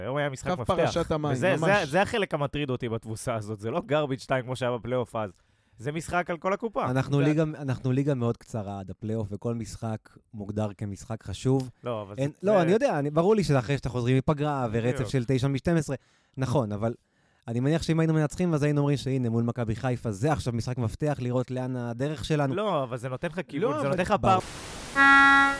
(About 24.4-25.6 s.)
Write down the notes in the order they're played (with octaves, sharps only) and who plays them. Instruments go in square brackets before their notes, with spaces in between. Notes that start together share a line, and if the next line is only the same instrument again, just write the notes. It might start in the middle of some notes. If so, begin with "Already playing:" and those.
[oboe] C#4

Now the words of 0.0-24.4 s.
היום היה משחק קו מפתח. פרשת המים, וזה ממש. זה, זה החלק המטריד אותי בתבוסה הזאת, זה לא garbage 2 כמו שהיה בפלייאוף אז. זה משחק על כל הקופה. אנחנו ליגה- אנחנו ליגה מאוד קצרה עד הפלייאוף, וכל משחק מוגדר כמשחק חשוב. לא, אבל אין, זה... לא, אני יודע, אני, ברור לי שזה אחרי שאתה חוזרים מפגרה ורצף. של 9 מ-12. נכון, אבל אני מניח שאם היינו מנצחים, אז היינו אומרים שהנה, מול מכבי חיפה, זה עכשיו משחק מפתח, לראות לאן הדרך שלנו. לא, אבל זה נותן לך כיוון, לא, זה אבל- נותן לך פער.